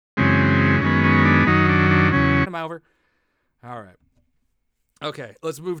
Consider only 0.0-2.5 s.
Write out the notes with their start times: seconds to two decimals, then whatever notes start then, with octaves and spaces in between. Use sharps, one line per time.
0.17 F#2 C#3 E3 G#3 C4
0.82 F#2 D#3 G#3 B3 C#4
1.04 C#4
1.25 D4
1.47 F#2 D#3 F#3 D#4
1.69 D4
1.90 D4
2.12 E2 C#3 F#3 C#4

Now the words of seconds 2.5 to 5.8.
him over. All right. Okay, let's move